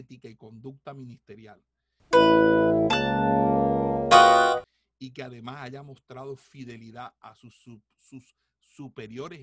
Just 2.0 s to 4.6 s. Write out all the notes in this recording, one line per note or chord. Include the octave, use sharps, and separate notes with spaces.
A1 E4 B4
C#2 A#3 A5 F#6
F4 F#4 B4 D#5 F#5 G5